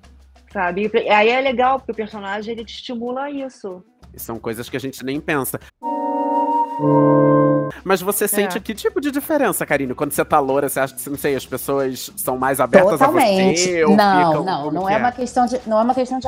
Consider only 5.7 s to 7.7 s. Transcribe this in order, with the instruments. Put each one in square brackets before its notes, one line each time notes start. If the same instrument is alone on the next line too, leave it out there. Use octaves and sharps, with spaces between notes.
[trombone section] B3 C#4 D4 [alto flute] A#5
[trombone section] A2 D#4 C5 [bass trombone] D3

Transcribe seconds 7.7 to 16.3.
Mas você sente que tipo de diferença, Karine? Quando você tá loura, você acha que, não sei, as pessoas são mais abertas Totalmente. a você? Ou não, ficam, não, não que é, uma questão de, não é uma questão de